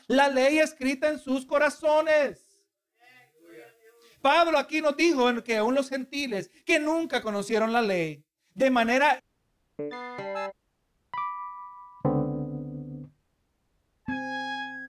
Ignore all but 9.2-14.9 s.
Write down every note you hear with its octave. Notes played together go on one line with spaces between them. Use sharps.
D3
B3 A6 C7
G3 C7
G#5 A5 E6
B5 D6
C#2 D3 B3 C4
C4 G#5 G#6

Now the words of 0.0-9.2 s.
La ley escrita en sus corazones. Pablo aquí nos dijo que aún los gentiles que nunca conocieron la ley, de manera